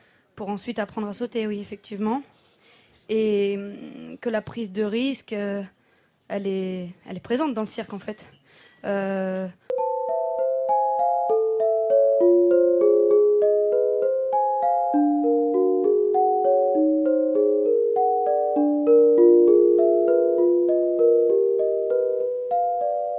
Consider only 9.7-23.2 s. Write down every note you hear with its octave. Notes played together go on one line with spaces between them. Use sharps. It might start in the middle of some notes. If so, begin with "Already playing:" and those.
Already playing: B4 C5
A5
E5
C5
G#5
F5
A4
E5
C#5
F4
C5
G#4
G#4
D#5
B4
C5
G#5
F5
D4
A#4
F#4
G#4
F#5
C#5
D#4
C5
G#4
A#4
F#5
D5
D4
A#4
F4
G#4
E5
B4
F4
D#5
A#4
G4
D#5
B4
B4
F5
D5